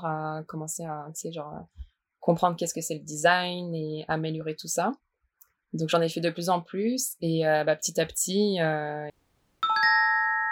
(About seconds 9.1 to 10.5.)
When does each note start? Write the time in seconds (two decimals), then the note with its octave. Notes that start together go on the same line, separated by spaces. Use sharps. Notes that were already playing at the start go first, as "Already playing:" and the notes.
9.63 E6
9.70 A5
9.76 G#6
9.83 A#6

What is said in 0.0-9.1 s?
à commencer à, tu sais, genre, comprendre qu'est-ce que c'est le design et améliorer tout ça. Donc j'en ai fait de plus en plus et euh, bah, petit à petit, euh,